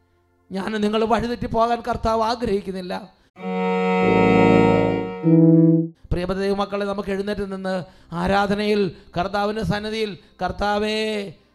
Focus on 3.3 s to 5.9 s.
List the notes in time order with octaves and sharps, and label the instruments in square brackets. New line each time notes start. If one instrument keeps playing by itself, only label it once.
[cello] F#3 A#4
[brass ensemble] A1
E3 D#4